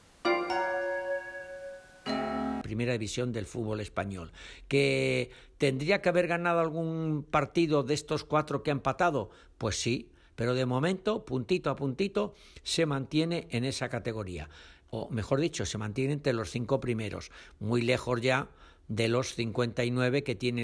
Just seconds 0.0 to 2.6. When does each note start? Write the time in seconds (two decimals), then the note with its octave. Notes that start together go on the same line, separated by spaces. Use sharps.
0.25 F4 D5 F5 G5 B5 D6
0.50 C#5 F#5 A#5
2.06 D2 C4 G#4 D#5 E5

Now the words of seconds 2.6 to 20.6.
primera división del fútbol español. ¿Que tendría que haber ganado algún partido de estos cuatro que ha empatado? Pues sí, pero de momento, puntito a puntito, se mantiene en esa categoría. O mejor dicho, se mantiene entre los cinco primeros, muy lejos ya de los 59 que tiene